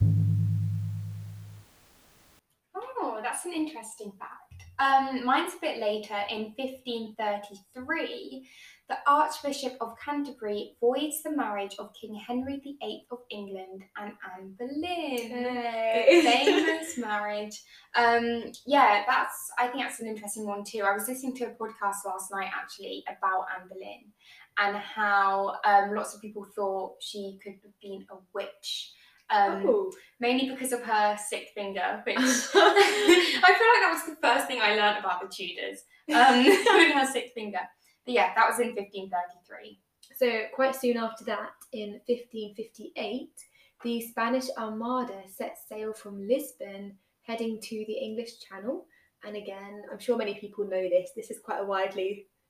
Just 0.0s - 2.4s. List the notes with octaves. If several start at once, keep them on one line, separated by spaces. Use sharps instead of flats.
G#2 D#3 E3 C#4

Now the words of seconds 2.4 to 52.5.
Oh, that's an interesting fact. Um, mine's a bit later in 1533. The Archbishop of Canterbury voids the marriage of King Henry VIII of England and Anne Boleyn. The famous marriage. Um, yeah, that's. I think that's an interesting one too. I was listening to a podcast last night actually about Anne Boleyn and how um, lots of people thought she could have been a witch. Um, oh, mainly because of her sixth finger, which I feel like that was the first thing I learned about the Tudors, um, with her sixth finger. But yeah, that was in 1533. so quite soon after that, in 1558, the Spanish Armada set sail from Lisbon, heading to the English Channel. And again, I'm sure many people know this. This is quite a widely